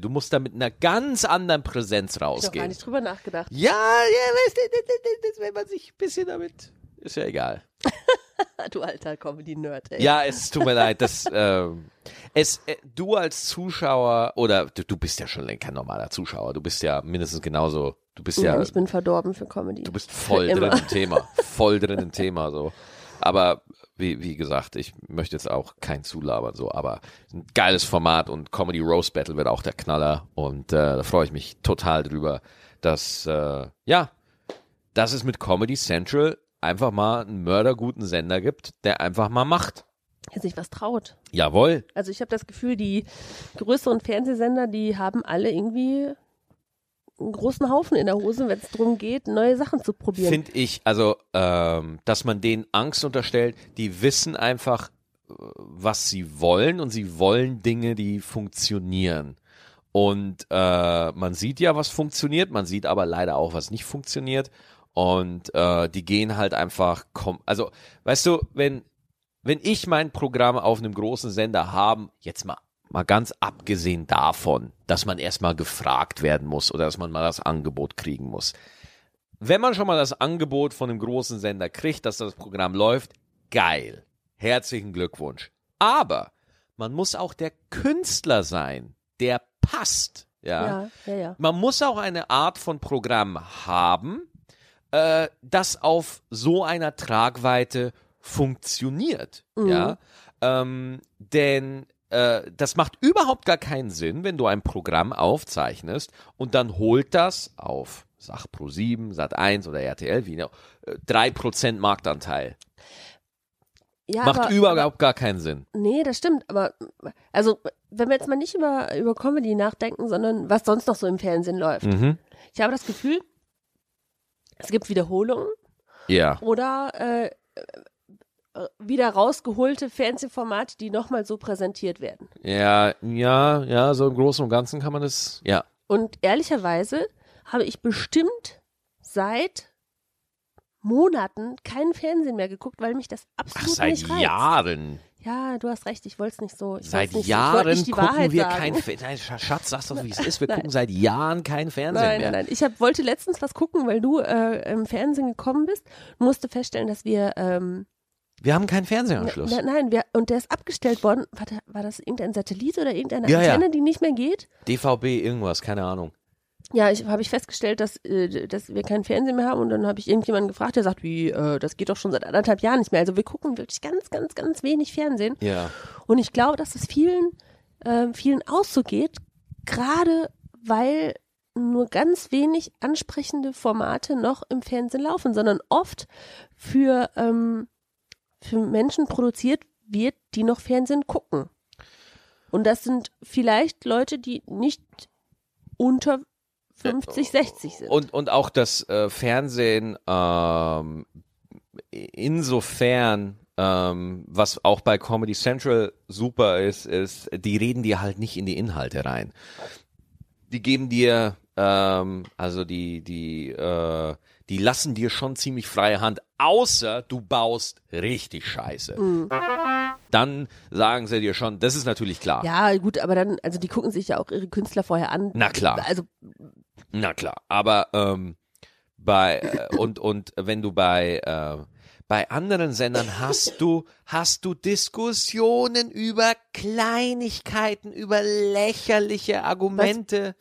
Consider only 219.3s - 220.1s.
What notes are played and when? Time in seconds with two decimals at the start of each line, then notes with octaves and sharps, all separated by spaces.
219.31 C3
219.39 F4
219.48 B3
219.56 E4
219.65 C4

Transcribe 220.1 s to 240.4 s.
Dann sagen sie dir schon, das ist natürlich klar. Ja, gut, aber dann, also die gucken sich ja auch ihre Künstler vorher an. Na klar. Also, Na klar, aber ähm, bei äh, und und wenn du bei äh, bei anderen Sendern hast du hast du Diskussionen über Kleinigkeiten, über lächerliche Argumente.